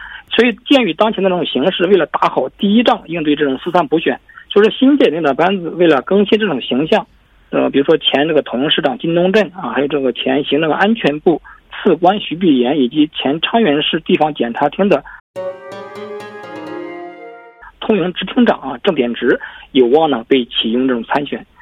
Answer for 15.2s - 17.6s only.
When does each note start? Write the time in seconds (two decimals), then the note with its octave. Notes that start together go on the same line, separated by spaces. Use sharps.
15.36 F#3 G4
15.72 G3 G#4
15.95 G#3
16.07 G#4
16.20 G#3
16.43 F3 D#4
16.56 E3
16.67 F3
16.80 F5
17.15 A#4